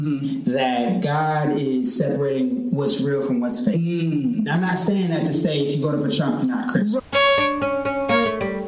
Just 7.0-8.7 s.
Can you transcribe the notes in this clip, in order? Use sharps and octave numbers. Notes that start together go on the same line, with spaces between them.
C#4 C#5
D4
C#4
C#4
A#3 C#5
A3
G3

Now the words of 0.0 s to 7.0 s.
that God is separating what's real from what's fake. Now, I'm not saying that to say if you voted for Trump, you're not Christian.